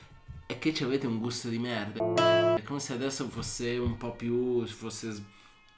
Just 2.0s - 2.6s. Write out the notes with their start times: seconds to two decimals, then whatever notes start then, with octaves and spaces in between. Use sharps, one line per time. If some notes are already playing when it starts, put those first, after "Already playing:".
Already playing: A2 F3 A3
2.17 E4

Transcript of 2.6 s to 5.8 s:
È come se adesso fosse un po' più. fosse